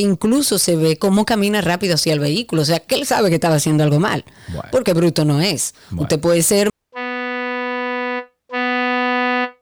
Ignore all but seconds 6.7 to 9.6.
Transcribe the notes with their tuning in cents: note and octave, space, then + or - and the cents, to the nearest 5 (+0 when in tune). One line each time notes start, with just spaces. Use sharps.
B3 +5
B3 +10